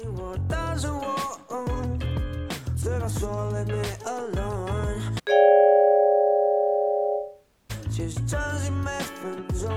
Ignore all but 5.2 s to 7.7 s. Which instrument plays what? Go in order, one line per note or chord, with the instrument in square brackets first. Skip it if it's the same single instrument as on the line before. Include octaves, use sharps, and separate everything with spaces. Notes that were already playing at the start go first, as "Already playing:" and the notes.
[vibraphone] G#4 C#5 D5 F5 G5